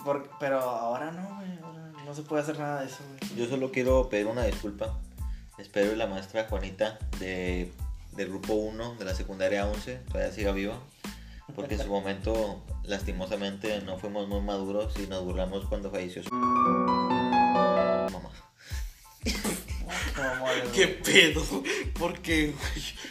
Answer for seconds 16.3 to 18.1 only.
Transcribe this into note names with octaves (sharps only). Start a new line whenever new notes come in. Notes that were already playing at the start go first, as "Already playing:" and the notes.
Already playing: B2 C#6
C#6
D6
F#3 B3 C#6
B5
B2 A5
G#5
F#3 B3 D5
E5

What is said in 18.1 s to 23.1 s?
mamá. ¿Qué pedo? ¿Por qué, güey?